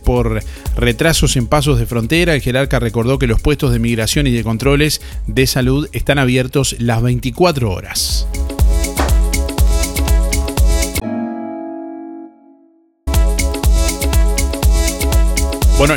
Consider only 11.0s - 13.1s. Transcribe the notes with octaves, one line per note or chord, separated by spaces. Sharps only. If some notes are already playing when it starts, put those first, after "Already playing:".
A#3 C#4 E4 D#5 E5 G#5